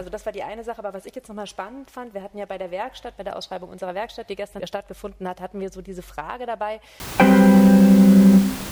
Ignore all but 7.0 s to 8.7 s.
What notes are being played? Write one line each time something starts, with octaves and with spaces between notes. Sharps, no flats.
F#3 G3 C4 B4 C5 G5